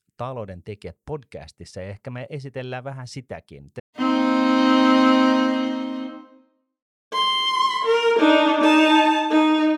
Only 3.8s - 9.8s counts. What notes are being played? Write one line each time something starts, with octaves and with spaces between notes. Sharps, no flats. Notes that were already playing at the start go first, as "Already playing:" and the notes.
A#3 C4 D#4
C6
A#4
D4 D#4
D#4 A5
D#4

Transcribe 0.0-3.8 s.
talouden tekijät podcastissa ja ehkä me esitellään vähän sitäkin.